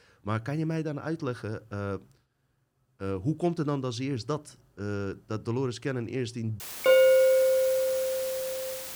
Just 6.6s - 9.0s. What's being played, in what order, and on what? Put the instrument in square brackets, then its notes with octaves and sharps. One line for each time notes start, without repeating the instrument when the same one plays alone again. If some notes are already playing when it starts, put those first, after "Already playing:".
[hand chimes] C5 C#7